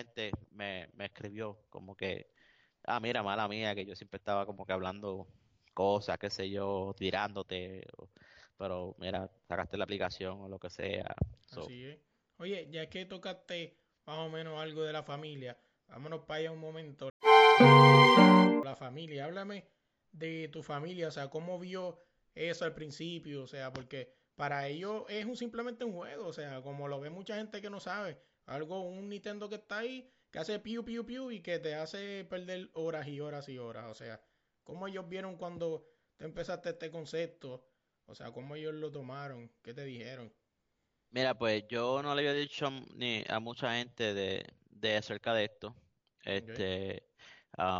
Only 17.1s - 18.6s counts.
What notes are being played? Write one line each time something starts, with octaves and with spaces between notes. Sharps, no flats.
A4 F#5 G5 C6
C#3 B3 G4 A#4 C6
F#3 A#3 D4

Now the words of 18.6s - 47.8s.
la familia, háblame de tu familia, o sea, cómo vio eso al principio, o sea, porque para ellos es un, simplemente un juego, o sea, como lo ve mucha gente que no sabe, algo, un Nintendo que está ahí, que hace piu, piu, piu y que te hace perder horas y horas y horas, o sea, cómo ellos vieron cuando te empezaste este concepto, o sea, cómo ellos lo tomaron, qué te dijeron. Mira, pues yo no le había dicho ni a mucha gente de, de acerca de esto, este,